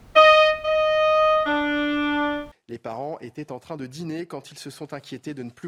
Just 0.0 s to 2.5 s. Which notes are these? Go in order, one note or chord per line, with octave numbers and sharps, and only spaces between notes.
D#5
D#5
D4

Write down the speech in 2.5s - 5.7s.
Les parents étaient en train de dîner quand ils se sont inquiétés de ne plus